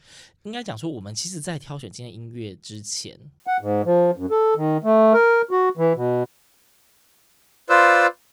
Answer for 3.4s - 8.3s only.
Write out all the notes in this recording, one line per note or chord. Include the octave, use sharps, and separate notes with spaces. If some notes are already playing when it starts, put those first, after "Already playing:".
F#5
G#2
F3
F#2
A4
D#3
A3
A#4
F#4
E3
B2
F4 B4 C5 D5 E6